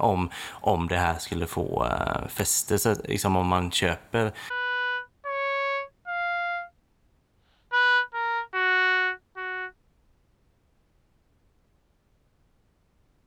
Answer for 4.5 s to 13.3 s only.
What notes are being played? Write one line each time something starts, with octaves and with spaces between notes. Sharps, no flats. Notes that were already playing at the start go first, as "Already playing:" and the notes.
Already playing: B4
C#5
F5
B4
A#4
F#4
F#4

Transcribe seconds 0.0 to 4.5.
Om, om det här skulle få uh, fäste. Så liksom, om man köper